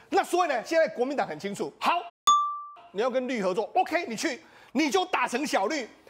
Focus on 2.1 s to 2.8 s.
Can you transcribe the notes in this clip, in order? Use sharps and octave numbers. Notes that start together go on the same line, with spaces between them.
D6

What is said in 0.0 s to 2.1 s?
那所以呢，现在国民党很清楚，好，